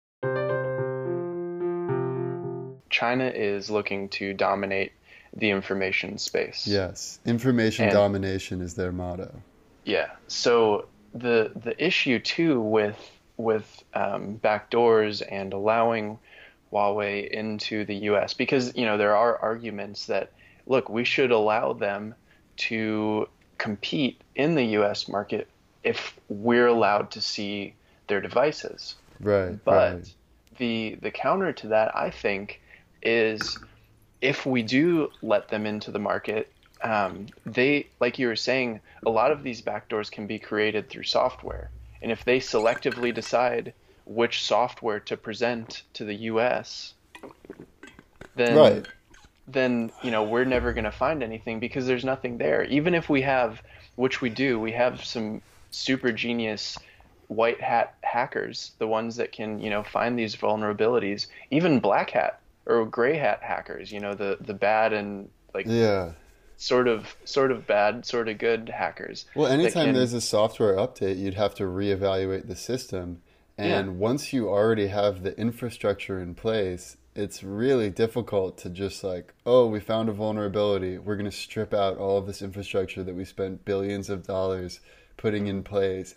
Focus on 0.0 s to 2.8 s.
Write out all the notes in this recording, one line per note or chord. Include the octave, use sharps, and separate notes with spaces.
C3 C5
D5
C3 C5
C5
C3
F3
F3
F3
C3
F3
C3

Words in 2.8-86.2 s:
China is looking to dominate the information space. Yes, information and, domination is their motto. Yeah. So the the issue too with with um, backdoors and allowing Huawei into the U.S. because you know there are arguments that look we should allow them to compete in the U.S. market if we're allowed to see their devices. Right. But right. the the counter to that, I think, is if we do let them into the market, um, they, like you were saying, a lot of these backdoors can be created through software, and if they selectively decide which software to present to the U.S., then right. then you know we're never going to find anything because there's nothing there. Even if we have, which we do, we have some super genius white hat hackers, the ones that can, you know, find these vulnerabilities, even black hat or gray hat hackers, you know, the the bad and like yeah, sort of sort of bad, sort of good hackers. Well, anytime can, there's a software update, you'd have to reevaluate the system. And yeah. once you already have the infrastructure in place, it's really difficult to just like, oh, we found a vulnerability. We're going to strip out all of this infrastructure that we spent billions of dollars putting in place,